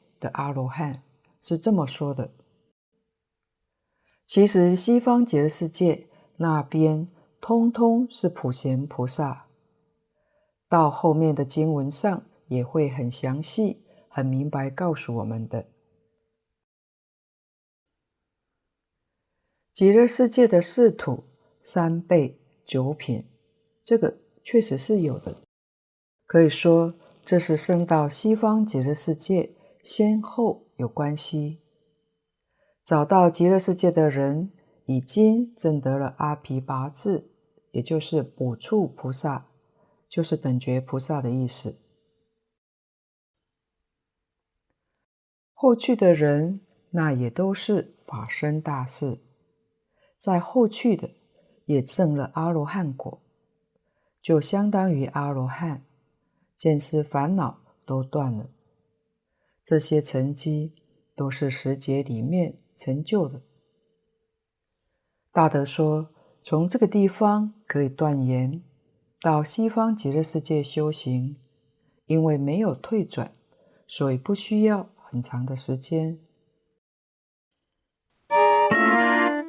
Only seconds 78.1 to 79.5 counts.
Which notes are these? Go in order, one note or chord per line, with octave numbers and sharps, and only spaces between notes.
G#4 D5 A#5
A3 A#3 C#4 E4 F4 E5 A#6
D4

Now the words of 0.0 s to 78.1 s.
的阿罗汉，是这么说的。其实西方极乐世界那边通通是普贤菩萨，到后面的经文上也会很详细、很明白告诉我们的。极乐世界的四土、三倍、九品，这个确实是有的。可以说，这是生到西方极乐世界先后有关系。找到极乐世界的人，已经证得了阿鞞跋致，也就是补处菩萨，就是等觉菩萨的意思。后去的人，那也都是法身大士。在后去的也证了阿罗汉果，就相当于阿罗汉，见思烦恼都断了。这些成绩都是十劫里面成就的。大德说，从这个地方可以断言，到西方极乐世界修行，因为没有退转，所以不需要很长的时间。